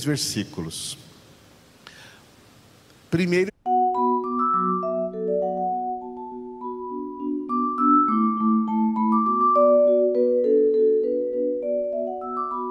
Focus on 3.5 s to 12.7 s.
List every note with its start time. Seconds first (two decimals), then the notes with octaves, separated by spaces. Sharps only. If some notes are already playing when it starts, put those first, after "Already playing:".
3.65 B3 F#4 F#5
3.95 B3 F#4 B5
4.24 B3 F#4 D6
4.39 E6
4.53 F#3 B3 F#4 D6
4.83 F#3 B3 F#4 E5
5.12 F#3 B3 F#4 A4
5.28 D5
5.42 F#3 B3 F#4 F#5
5.57 F#5
5.72 B3 F#4
6.01 B3 F#4 A5
6.17 A5
6.31 B3 F#4
6.61 B3 F#4 B5
6.90 B3 D4 F#4
7.20 B3 D4 F#4
7.49 B3 D4 F#4 D6
7.78 B3 D4 F#4 E6
8.08 A3 E4 D6
8.37 A3 E4
8.67 A3 E4 A5
8.96 A3 E4 B5
9.12 D6
9.26 B3 F#4 D6
9.41 D6
9.55 B3 F#4 D5
9.85 B3 F#4
10.15 B3 F#4 B4
10.44 B3 D4 F#4 A4
10.74 B3 D4 F#4 A4
11.03 B3 D4 F#4 B4
11.32 B3 D4 F#4 B4
11.62 B3 F#4 D5
11.84 D5
11.92 B3 F#4 E5
12.07 F#5
12.21 B3 F#4 E6
12.37 D6
12.51 B3 F#4 B5